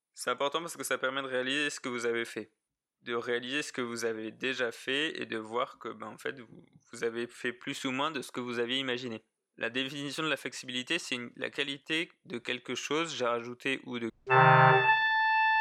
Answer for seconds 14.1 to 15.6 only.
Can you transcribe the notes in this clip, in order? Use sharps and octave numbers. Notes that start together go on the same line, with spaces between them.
C3 D#3 A5
A5